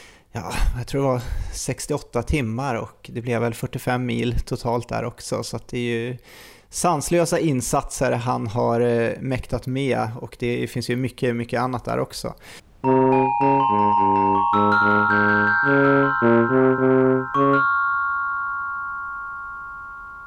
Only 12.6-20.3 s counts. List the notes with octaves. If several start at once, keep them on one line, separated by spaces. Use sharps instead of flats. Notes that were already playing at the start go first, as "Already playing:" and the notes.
C3 A#5
G#5
C#3 A#5
C6
G#2
A#5
A#5
G2 G#5
A#5
C#6
G#2 E6
F6
G#2
E6
G#2 G6
G6
G6
C#3 F6
E6
C6
A#2
C3
C3
C#3 C#6
F6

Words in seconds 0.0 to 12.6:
ja, jag tror det var 68 timmar och det blev väl 45 mil totalt där också. Så att det är ju sanslösa insatser han har eh, mäktat med och det finns ju mycket, mycket annat där också.